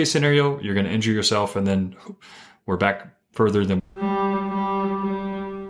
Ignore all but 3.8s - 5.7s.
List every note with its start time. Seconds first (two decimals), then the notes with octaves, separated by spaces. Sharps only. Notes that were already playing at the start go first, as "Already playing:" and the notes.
3.98 G3
4.49 G3
5.00 G3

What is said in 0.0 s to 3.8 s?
case scenario, you're going to injure yourself and then we're back further than